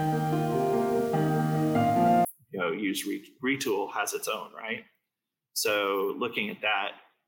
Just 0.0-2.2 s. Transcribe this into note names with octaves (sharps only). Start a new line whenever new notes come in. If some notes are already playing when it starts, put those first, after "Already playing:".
Already playing: D#3 G5
A#3
F4
C3
A#3
A#3
D#3
A#3
D#4
A#2 F5
F3
F5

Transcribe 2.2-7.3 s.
you know use Retül has its own right? So looking at that